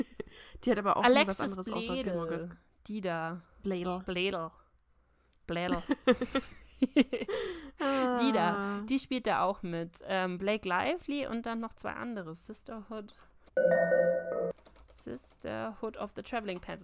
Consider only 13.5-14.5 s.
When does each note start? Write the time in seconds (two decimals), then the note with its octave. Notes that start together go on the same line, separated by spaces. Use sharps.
13.57 C5
13.71 E5
13.91 C5
14.32 A#4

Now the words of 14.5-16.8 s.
Sisterhood of the Traveling Pants.